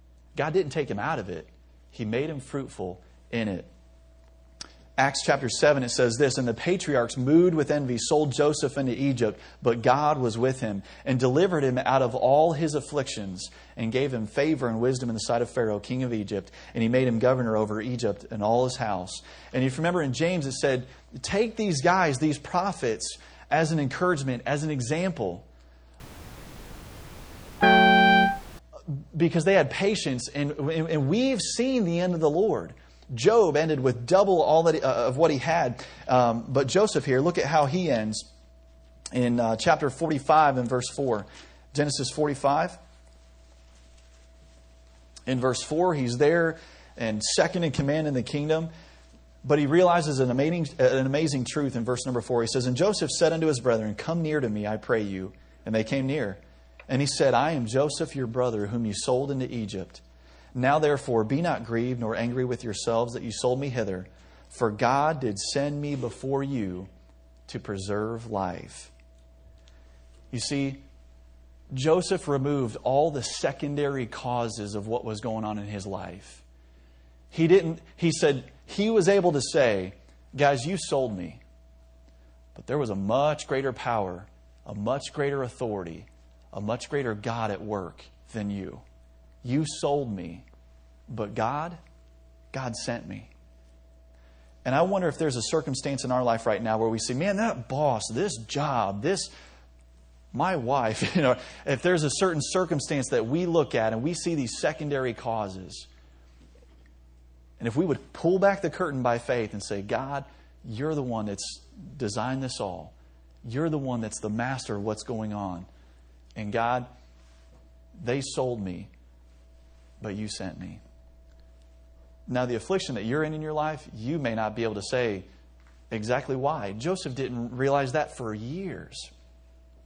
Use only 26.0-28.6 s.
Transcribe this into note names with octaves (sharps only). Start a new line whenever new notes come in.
F#3 A3 G5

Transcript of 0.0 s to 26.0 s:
God didn't take him out of it, He made him fruitful in it. Acts chapter 7, it says this And the patriarchs, moved with envy, sold Joseph into Egypt, but God was with him and delivered him out of all his afflictions and gave him favor and wisdom in the sight of Pharaoh, king of Egypt. And he made him governor over Egypt and all his house. And if you remember in James, it said, Take these guys, these prophets, as an encouragement, as an example,